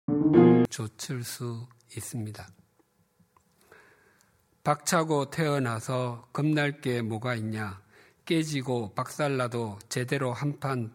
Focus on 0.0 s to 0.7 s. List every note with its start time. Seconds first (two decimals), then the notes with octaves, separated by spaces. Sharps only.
0.08 D3
0.21 D#3
0.33 B2 F3 A#3 F4 G#4